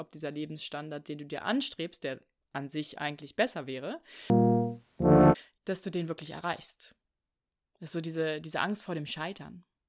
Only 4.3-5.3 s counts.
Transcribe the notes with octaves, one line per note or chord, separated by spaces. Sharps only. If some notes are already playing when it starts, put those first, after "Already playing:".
Already playing: A#2 G3 A#3
D#2 D3 F3 A3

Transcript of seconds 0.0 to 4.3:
ob dieser Lebensstandard, den du dir anstrebst, der an sich eigentlich besser wäre,